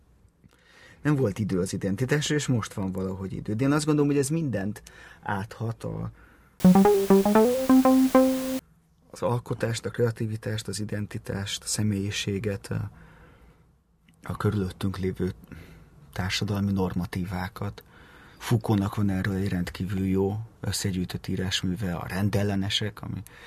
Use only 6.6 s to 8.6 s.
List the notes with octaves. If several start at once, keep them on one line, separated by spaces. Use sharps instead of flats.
F#3
G3
G#3
G3
G3
G#3
A3
B3
C4
C4
C4
C4